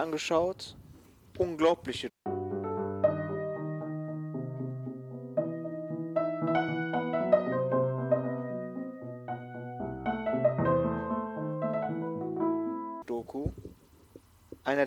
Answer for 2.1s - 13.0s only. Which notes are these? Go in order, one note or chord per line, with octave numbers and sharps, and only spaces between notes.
G2 F#4
G2
A4
G2
D#3 D#5
G3
D#3
D#3
D#3
C3
C3
C3
B3
E3 D#5
D#4
E3
D#4 E5
E3
E5
F#5
E3
B3 F#5
E5
F#3
D#5
C3
C5
C3 C5
B3
D#5
B3
F#3
C4
B2
B2 F#5
B2
C2
A3 F#5
E5
C3
D#5
E2
C5
A3
A3
D#3
A3 E5
E5
F#5
E3
B4
A2
F#4
F#4
A3 E4
C4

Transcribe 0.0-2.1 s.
angeschaut. Unglaubliche